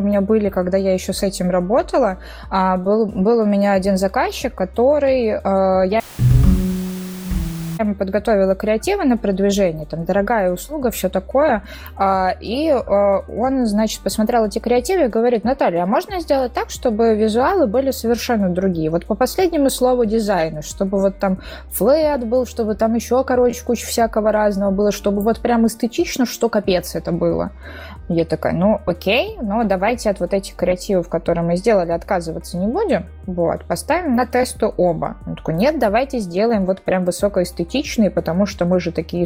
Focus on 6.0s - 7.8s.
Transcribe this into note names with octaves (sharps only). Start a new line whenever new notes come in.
B2
C#3
F#3
E3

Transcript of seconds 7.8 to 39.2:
ему подготовила креативы на продвижение, там, дорогая услуга, все такое. А, и он, значит, посмотрел эти креативы и говорит, Наталья, а можно сделать так, чтобы визуалы были совершенно другие? Вот по последнему слову дизайна, чтобы вот там флэт был, чтобы там еще, короче, куча всякого разного было, чтобы вот прям эстетично, что капец это было. Я такая, ну окей, но давайте от вот этих креативов, которые мы сделали, отказываться не будем. Вот, поставим на тесту оба. Он такой, нет, давайте сделаем вот прям высокоэстетичные, потому что мы же такие